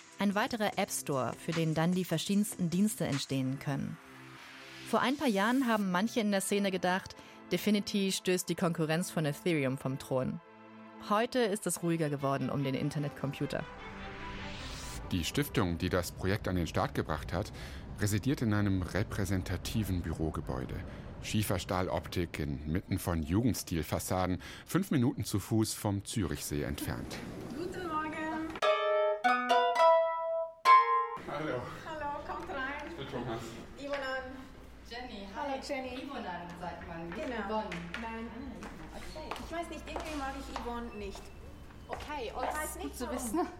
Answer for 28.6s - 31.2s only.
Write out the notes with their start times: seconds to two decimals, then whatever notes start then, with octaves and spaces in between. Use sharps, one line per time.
28.62 G#4 A4 D5 D#5
29.24 B3 D#6
29.49 B4 F5
29.75 E5 B5
30.65 A4 A#4 G#5 C6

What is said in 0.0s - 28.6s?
Ein weiterer App Store, für den dann die verschiedensten Dienste entstehen können. Vor ein paar Jahren haben manche in der Szene gedacht, Definity stößt die Konkurrenz von Ethereum vom Thron. Heute ist es ruhiger geworden um den Internetcomputer. Die Stiftung, die das Projekt an den Start gebracht hat, residiert in einem repräsentativen Bürogebäude. Schieferstahloptik inmitten von Jugendstilfassaden, fünf Minuten zu Fuß vom Zürichsee entfernt. Guten Morgen.